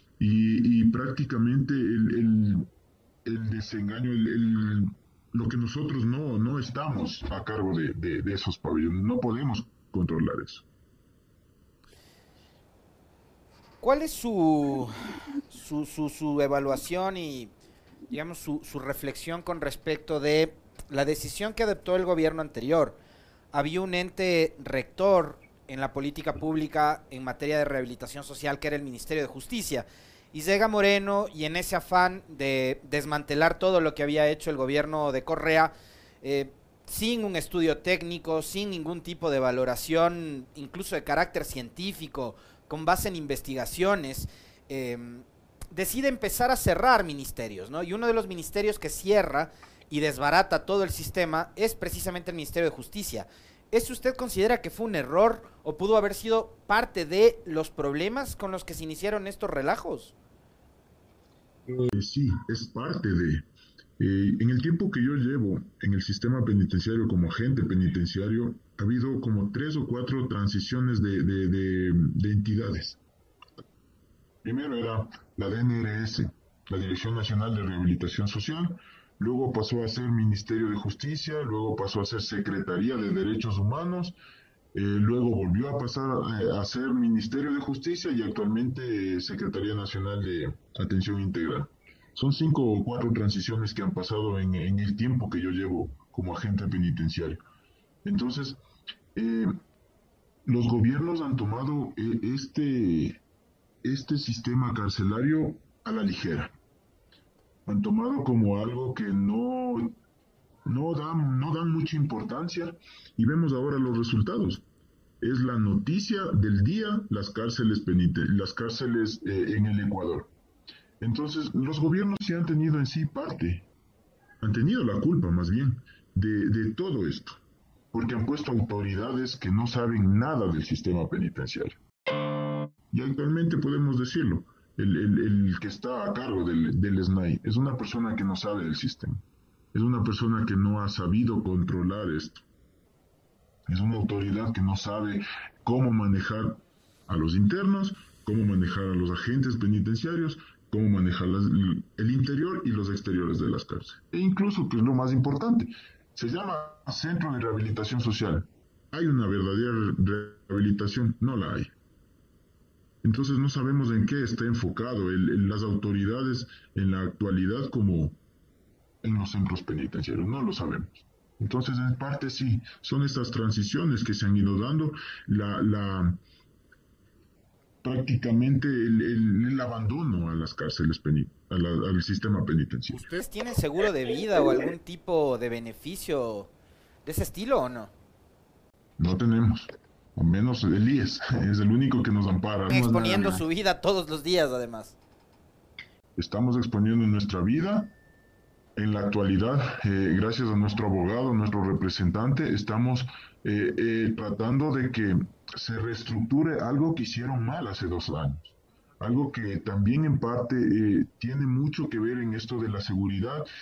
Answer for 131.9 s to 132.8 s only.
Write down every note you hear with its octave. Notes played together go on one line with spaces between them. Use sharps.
D3 A3 B4 C5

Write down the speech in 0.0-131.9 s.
y, prácticamente el, el desengaño, el, lo que nosotros no, no estamos a cargo de, de, esos pabellones, no podemos controlar eso. ¿Cuál es su, su, su, evaluación y, digamos, su, reflexión con respecto de la decisión que adoptó el gobierno anterior? Había un ente rector en la política pública en materia de rehabilitación social que era el Ministerio de Justicia y llega Moreno y en ese afán de desmantelar todo lo que había hecho el gobierno de Correa, eh, sin un estudio técnico, sin ningún tipo de valoración, incluso de carácter científico, con base en investigaciones, eh, decide empezar a cerrar ministerios, ¿no? Y uno de los ministerios que cierra y desbarata todo el sistema es precisamente el Ministerio de Justicia. ¿Eso usted considera que fue un error o pudo haber sido parte de los problemas con los que se iniciaron estos relajos? Eh, sí, es parte de... Eh, en el tiempo que yo llevo en el sistema penitenciario como agente penitenciario, ha habido como tres o cuatro transiciones de, de, entidades. Primero era la DNRS, la Dirección Nacional de Rehabilitación Social, luego pasó a ser Ministerio de Justicia, luego pasó a ser Secretaría de Derechos Humanos, eh, luego volvió a pasar a, ser Ministerio de Justicia y actualmente Secretaría Nacional de Atención Integral. Son cinco o cuatro transiciones que han pasado en, el tiempo que yo llevo como agente penitenciario. Entonces, eh, los gobiernos han tomado eh, este, este sistema carcelario a la ligera. Han tomado como algo que no no dan, no dan mucha importancia y vemos ahora los resultados. Es la noticia del día las cárceles, penite las cárceles eh, en el Ecuador. Entonces, los gobiernos sí han tenido en sí parte, han tenido la culpa más bien de, de todo esto, porque han puesto autoridades que no saben nada del sistema penitenciario.